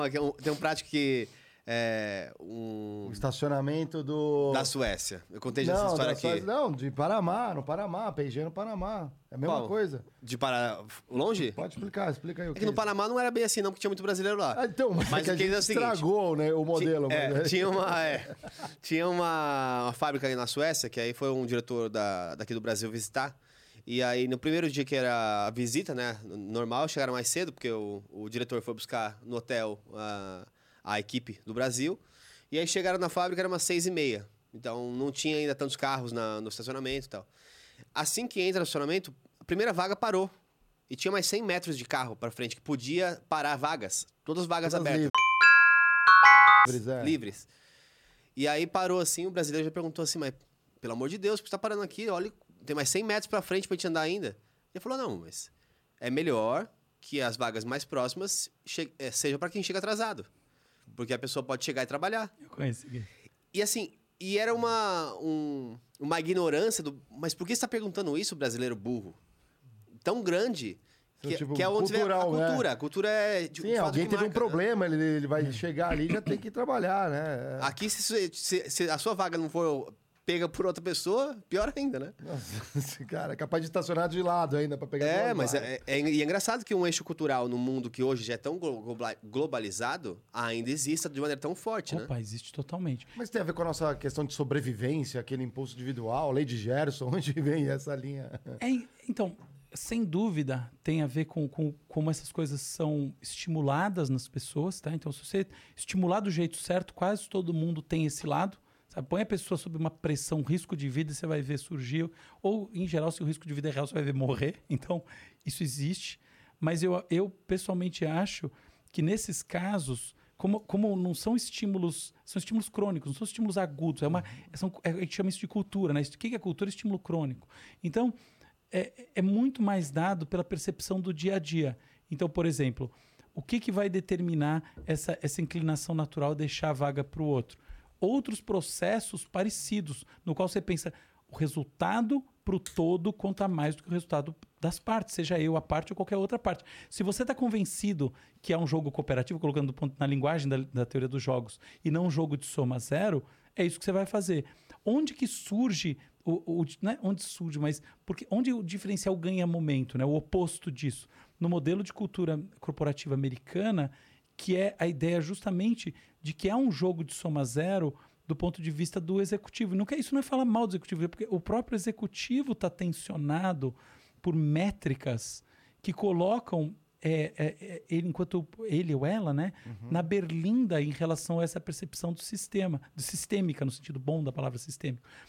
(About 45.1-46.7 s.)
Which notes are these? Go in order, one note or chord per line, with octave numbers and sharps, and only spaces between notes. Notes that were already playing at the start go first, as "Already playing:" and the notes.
C6 D7
F6 G#6 E7
C#6 E6 F#6
G#5 C6 B6 C#7
D#6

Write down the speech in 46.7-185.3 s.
livres, é. livres. E aí parou assim, o brasileiro já perguntou assim, mas pelo amor de Deus, por que você tá parando aqui? Olha, tem mais 100 metros pra frente pra gente andar ainda. Ele falou, não, mas é melhor que as vagas mais próximas che- eh, sejam pra quem chega atrasado. Porque a pessoa pode chegar e trabalhar. Eu conheci. E assim, e era uma, um- uma ignorância do. Mas por que você tá perguntando isso, brasileiro burro? Tão grande. Que, Tipo, que é onde vem a- cultural, a né? cultura. A cultura é. De, Sim, de alguém teve um marca, né? problema, ele, ele vai chegar ali e já tem que trabalhar, né? Aqui, se, se- se a sua vaga não for pega por outra pessoa, pior ainda, né? Nossa, esse cara é capaz de estacionar de lado ainda pra pegar É, mas é, é, e é engraçado que um eixo cultural no mundo que hoje já é tão glo- global- globalizado ainda exista de maneira tão forte, né? Opa, existe totalmente. Mas tem a ver com a nossa questão de sobrevivência, aquele impulso individual, lei de Gerson, onde vem essa linha? É, então, sem dúvida, tem a ver com, com como essas coisas são estimuladas nas pessoas, tá? Então, se você estimular do jeito certo, quase todo mundo tem esse lado. Sabe? Põe a pessoa sob uma pressão, risco de vida, você vai ver surgir. Ou, em geral, se o risco de vida é real, você vai ver morrer. Então, isso existe. Mas eu, eu pessoalmente acho que nesses casos, como, como não são estímulos, são estímulos crônicos, não são estímulos agudos. É uma, são, é, a gente chama isso de cultura, né? O que é cultura? Estímulo crônico. Então, é, é muito mais dado pela percepção do dia a dia. Então, por exemplo, o que, que vai determinar essa, essa inclinação natural de deixar a vaga para o outro? Outros processos parecidos, no qual você pensa o resultado para o todo conta mais do que o resultado das partes, seja eu a parte ou qualquer outra parte. Se você está convencido que é um jogo cooperativo, colocando do ponto- na linguagem da, da teoria dos jogos, e não um jogo de soma zero, é isso que você vai fazer. Onde que surge o, o- é onde surge, mas porque onde o diferencial ganha momento, né? O oposto disso, no modelo de cultura corporativa americana, que é a ideia justamente de que é um jogo de soma zero do ponto de vista do executivo. Não quer isso não é falar mal do executivo, é porque o próprio executivo está tensionado por métricas que colocam é, é, é, ele enquanto ele ou ela, né, na berlinda em relação a essa percepção do sistema, do sistêmica no sentido bom da palavra sistêmico.